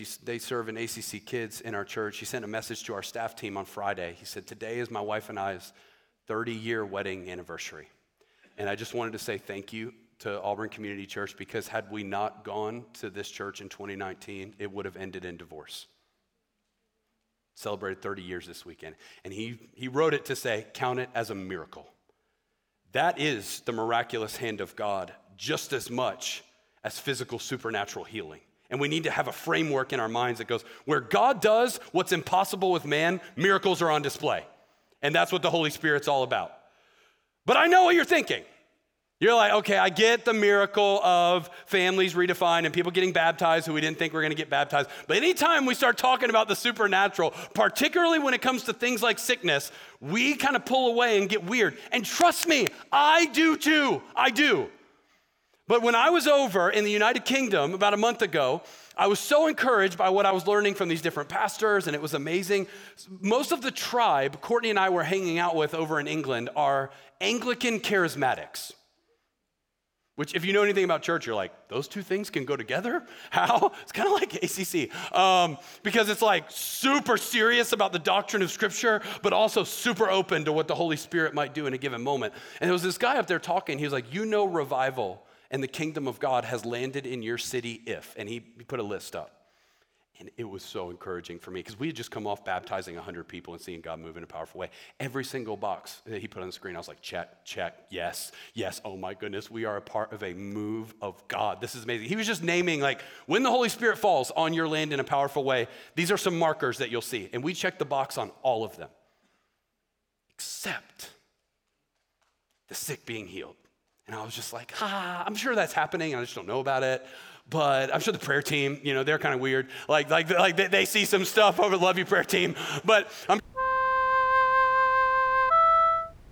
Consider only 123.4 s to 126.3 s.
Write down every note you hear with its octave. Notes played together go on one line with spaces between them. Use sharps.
C5
E5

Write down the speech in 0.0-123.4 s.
He, they serve in ACC kids in our church. He sent a message to our staff team on Friday. He said, Today is my wife and I's 30 year wedding anniversary. And I just wanted to say thank you to Auburn Community Church because had we not gone to this church in 2019, it would have ended in divorce. Celebrated 30 years this weekend. And he, he wrote it to say, Count it as a miracle. That is the miraculous hand of God just as much as physical supernatural healing. And we need to have a framework in our minds that goes, where God does what's impossible with man, miracles are on display. And that's what the Holy Spirit's all about. But I know what you're thinking. You're like, okay, I get the miracle of families redefined and people getting baptized who we didn't think were going to get baptized. But anytime we start talking about the supernatural, particularly when it comes to things like sickness, we kind of pull away and get weird. And trust me, I do too. I do. But when I was over in the United Kingdom about a month ago, I was so encouraged by what I was learning from these different pastors, and it was amazing. Most of the tribe Courtney and I were hanging out with over in England are Anglican charismatics Which, if you know anything about church, you're like, those two things can go together? How? It's kind of like ACC. Um, because it's like super serious about the doctrine of Scripture, but also super open to what the Holy Spirit might do in a given moment. And there was this guy up there talking. He was like, You know, revival and the kingdom of God has landed in your city if. And he, he put a list up. And it was so encouraging for me because we had just come off baptizing 100 people and seeing God move in a powerful way. Every single box that he put on the screen, I was like, check, check, yes, yes, oh my goodness, we are a part of a move of God. This is amazing. He was just naming, like, when the Holy Spirit falls on your land in a powerful way, these are some markers that you'll see. And we checked the box on all of them, except the sick being healed. And I was just like, ah, I'm sure that's happening. I just don't know about it but I'm sure the prayer team, you know, they're kind of weird. Like, like, like they, they see some stuff over Love You prayer team, but I'm